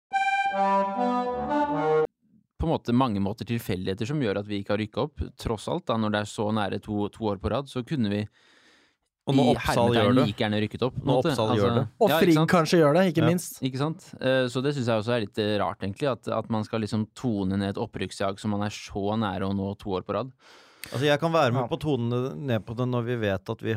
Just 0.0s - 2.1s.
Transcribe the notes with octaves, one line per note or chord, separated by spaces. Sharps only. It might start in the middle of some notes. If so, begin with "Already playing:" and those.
G5
G3
B3
D2
D4
D#3